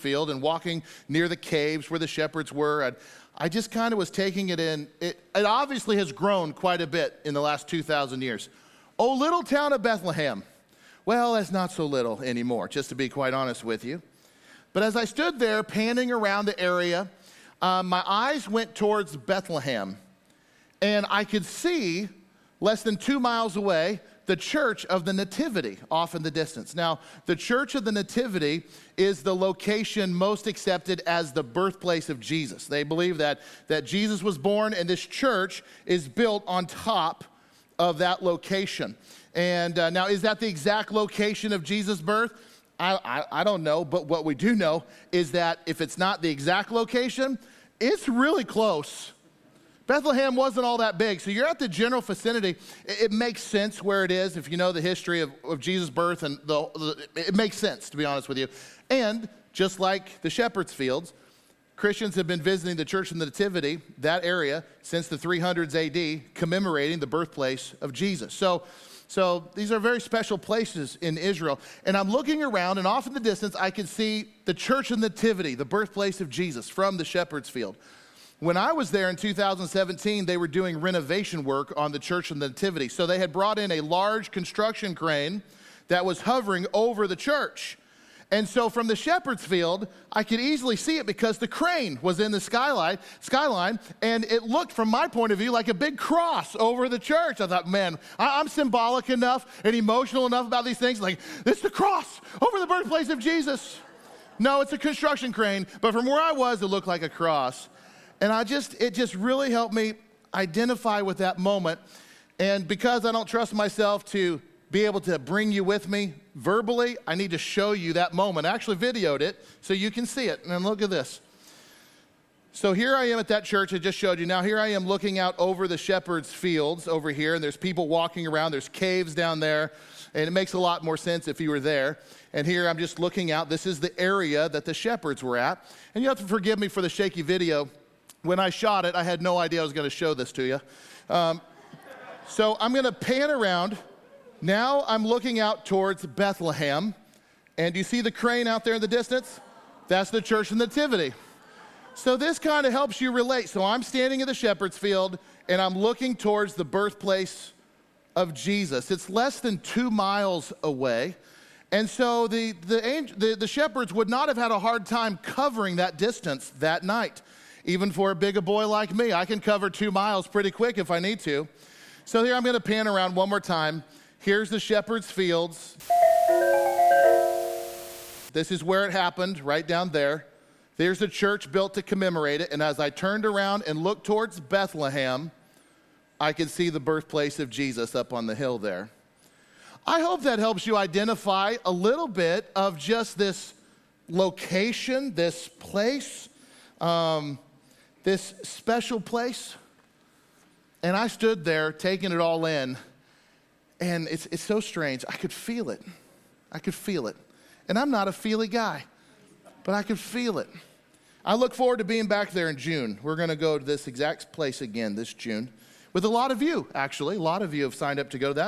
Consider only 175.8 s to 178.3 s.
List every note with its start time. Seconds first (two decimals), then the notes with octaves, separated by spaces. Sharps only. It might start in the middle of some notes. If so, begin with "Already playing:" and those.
175.90 F5
176.02 E5
176.15 F5
176.28 F4 C5 E5
176.41 C#5
176.53 G#5
176.66 G5
176.78 F5
176.91 C#5
177.04 F4 A#4 C#5 E5